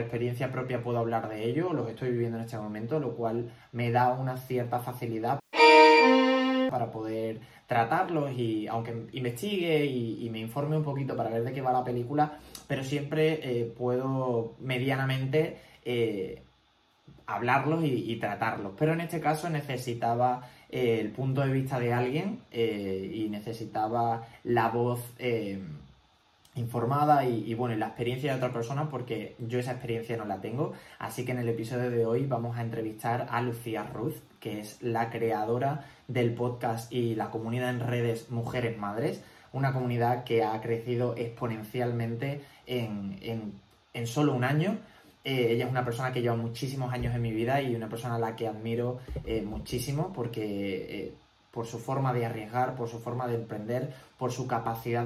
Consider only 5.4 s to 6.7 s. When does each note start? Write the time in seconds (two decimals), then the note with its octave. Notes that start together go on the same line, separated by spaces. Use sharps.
5.55 D#4 E4 A#4 D7
6.02 C4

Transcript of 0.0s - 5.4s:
experiencia propia puedo hablar de ello, los estoy viviendo en este momento, lo cual me da una cierta facilidad